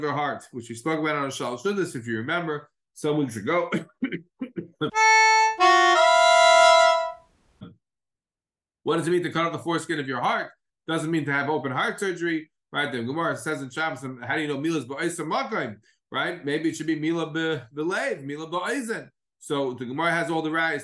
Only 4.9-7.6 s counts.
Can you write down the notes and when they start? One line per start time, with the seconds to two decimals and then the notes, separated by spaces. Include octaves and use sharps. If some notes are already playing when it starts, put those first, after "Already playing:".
4.94 A4
5.60 F4 F#4
5.95 E5 F5 B5